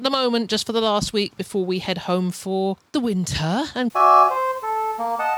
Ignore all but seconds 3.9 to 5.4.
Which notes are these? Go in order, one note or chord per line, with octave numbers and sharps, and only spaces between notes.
F#4 D5 E5 G#5
C5
A4
A#3
D#5 F#5 A5